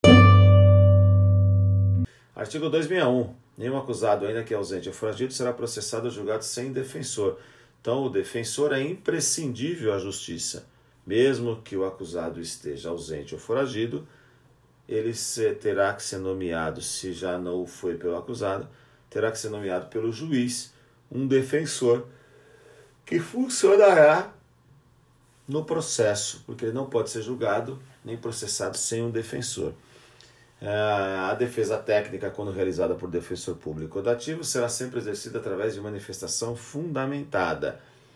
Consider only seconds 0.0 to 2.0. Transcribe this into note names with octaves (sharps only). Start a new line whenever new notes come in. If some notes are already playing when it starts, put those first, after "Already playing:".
G2 F3 B3 D5